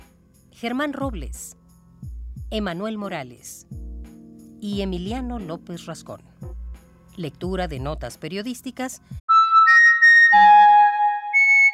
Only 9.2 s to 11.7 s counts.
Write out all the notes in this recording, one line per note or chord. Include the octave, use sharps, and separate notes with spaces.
E6
A#6
A#6
G#5
C#7